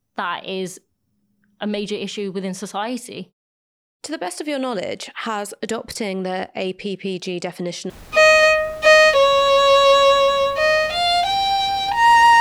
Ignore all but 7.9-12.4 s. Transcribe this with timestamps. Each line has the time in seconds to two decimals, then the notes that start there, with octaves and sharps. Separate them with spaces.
8.15 D#5
8.84 D#5
9.19 C#5
10.57 D#5
10.92 F5
11.27 G5
11.95 A#5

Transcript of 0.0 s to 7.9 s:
that is a major issue within society? To the best of your knowledge, has adopting the APPG definition